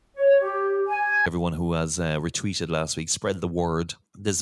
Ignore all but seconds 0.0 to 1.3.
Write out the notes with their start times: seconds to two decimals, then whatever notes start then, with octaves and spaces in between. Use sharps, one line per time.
0.16 C#5
0.42 G4
0.88 G#5